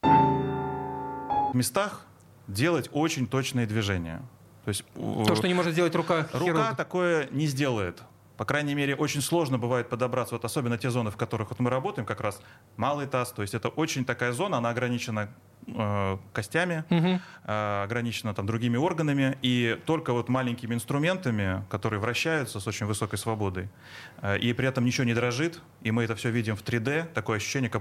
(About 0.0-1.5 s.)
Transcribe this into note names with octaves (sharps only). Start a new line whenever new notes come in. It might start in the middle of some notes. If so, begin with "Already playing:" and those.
E2 C#3 E3 G3 A5
G#5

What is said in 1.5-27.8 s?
местах делать очень точные движения. То есть То, что не может сделать рука рука хирурга. такое не сделает. По крайней мере, очень сложно бывает подобраться, вот особенно те зоны, в которых вот мы работаем, как раз малый таз, то есть это очень такая зона, она ограничена э, костями, Мгм. э, ограничена там другими органами, и только вот маленькими инструментами, которые вращаются с очень высокой свободой, э, и при этом ничего не дрожит, и мы это все видим в 3D, такое ощущение, как